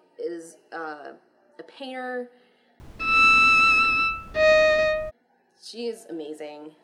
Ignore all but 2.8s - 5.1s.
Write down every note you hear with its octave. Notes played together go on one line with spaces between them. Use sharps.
E6
D#5